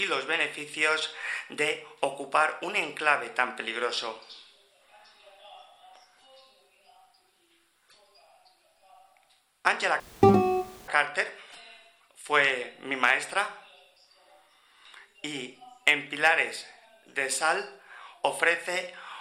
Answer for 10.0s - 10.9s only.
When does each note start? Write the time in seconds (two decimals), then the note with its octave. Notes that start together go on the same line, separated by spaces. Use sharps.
10.23 G4
10.28 G3
10.34 F#4